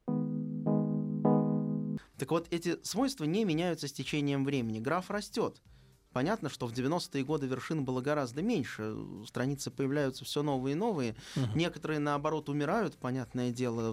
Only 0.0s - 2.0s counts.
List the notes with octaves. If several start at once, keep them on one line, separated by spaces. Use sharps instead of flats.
D#3 G#3 B3
D#3 G#3 B3
D#3 G#3 B3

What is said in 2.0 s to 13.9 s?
Так вот, эти свойства не меняются с течением времени. Граф растет. Понятно, что в 90-е годы вершин было гораздо меньше. Страницы появляются все новые и новые. Угу. Некоторые, наоборот, умирают, понятное дело.